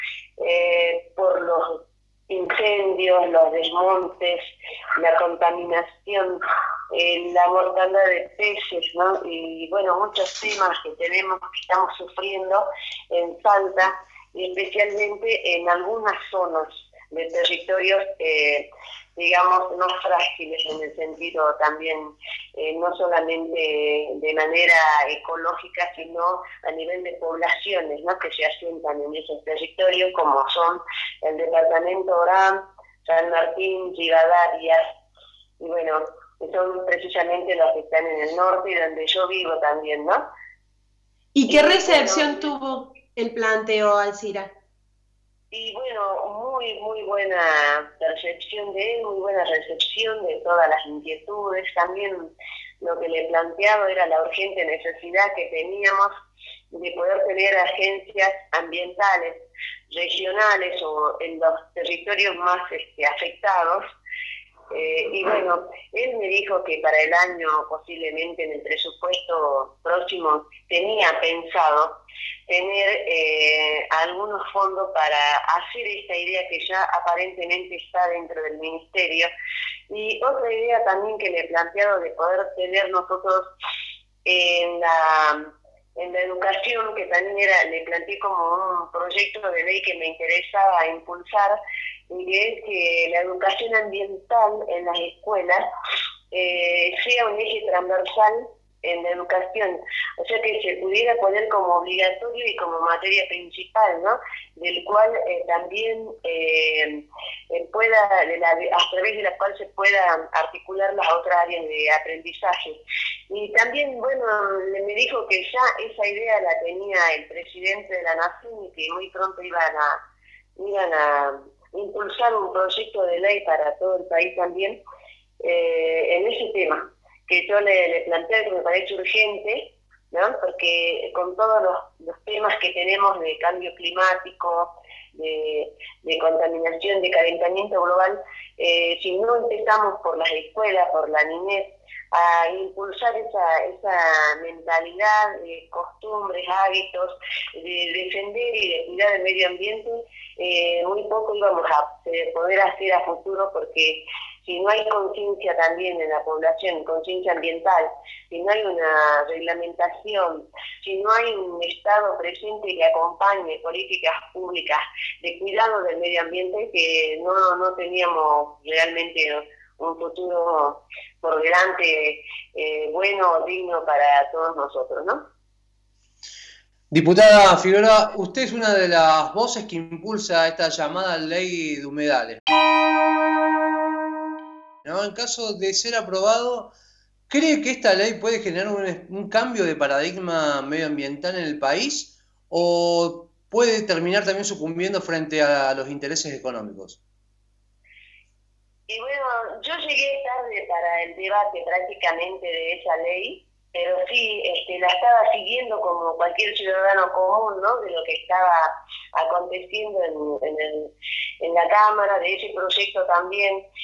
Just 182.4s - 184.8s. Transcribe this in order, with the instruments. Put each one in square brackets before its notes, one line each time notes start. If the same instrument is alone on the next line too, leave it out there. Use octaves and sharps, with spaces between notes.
[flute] D#4 [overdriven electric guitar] G5 [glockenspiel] B5 B6 D#7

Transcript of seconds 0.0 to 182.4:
eh, por los incendios, los desmontes, la contaminación, eh, la mortandad de peces, ¿no? Y bueno, muchos temas que tenemos, que estamos sufriendo en Salta, y especialmente en algunas zonas de territorios eh, digamos, no frágiles en el sentido también, eh, no solamente de manera ecológica, sino a nivel de poblaciones ¿no? que se asientan en esos territorios, como son el departamento Orán, San Martín, Rivadavia, y bueno, son precisamente los que están en el norte y donde yo vivo también, ¿no? ¿Y qué recepción tuvo el planteo, Alcira? Y bueno, muy, muy buena percepción de él, muy buena recepción de todas las inquietudes. También lo que le planteaba era la urgente necesidad que teníamos de poder tener agencias ambientales regionales o en los territorios más este, afectados. Eh, y bueno, él me dijo que para el año, posiblemente en el presupuesto próximo, tenía pensado tener eh, algunos fondos para hacer esta idea que ya aparentemente está dentro del ministerio. Y otra idea también que le he planteado de poder tener nosotros en la, en la educación, que también era, le planteé como un proyecto de ley que me interesaba impulsar, y es que la educación ambiental en las escuelas eh, sea un eje transversal en la educación, o sea que se pudiera poner como obligatorio y como materia principal, ¿no? Del cual eh, también eh, eh, pueda, a través de la cual se puedan articular las otras áreas de aprendizaje. Y también, bueno, me dijo que ya esa idea la tenía el presidente de la Nación y que muy pronto iban a, iban a impulsar un proyecto de ley para todo el país también en ese tema que yo le, le planteo que me parece urgente, ¿no? porque con todos los, temas que tenemos de cambio climático, de, contaminación, de calentamiento global, eh, si no empezamos por las escuelas, por la niñez, a impulsar esa, esa mentalidad de costumbres, hábitos, de defender y de cuidar el medio ambiente, eh, muy poco íbamos a poder hacer a futuro porque si no hay conciencia también en la población, conciencia ambiental, si no hay una reglamentación, si no hay un Estado presente que acompañe políticas públicas de cuidado del medio ambiente, que no, no teníamos realmente un futuro por delante eh, bueno, digno para todos nosotros, ¿no? Diputada Figueroa, usted es una de las voces que impulsa esta llamada ley de humedales,